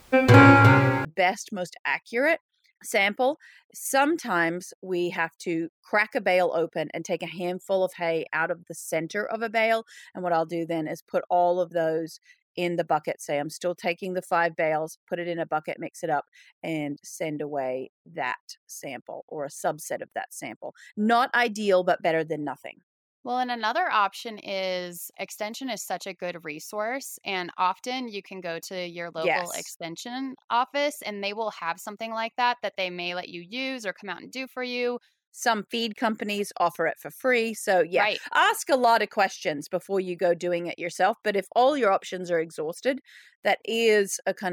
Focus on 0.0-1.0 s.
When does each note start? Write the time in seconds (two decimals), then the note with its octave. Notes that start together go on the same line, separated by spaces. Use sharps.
0.13 C4
0.29 B2
0.33 A#2 C#4
0.64 C3